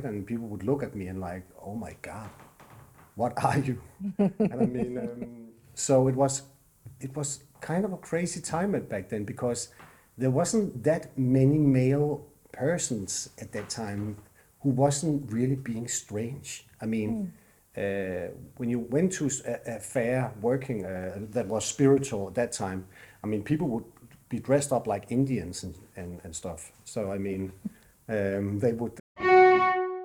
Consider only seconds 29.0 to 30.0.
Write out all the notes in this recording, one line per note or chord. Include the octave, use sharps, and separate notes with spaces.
F#4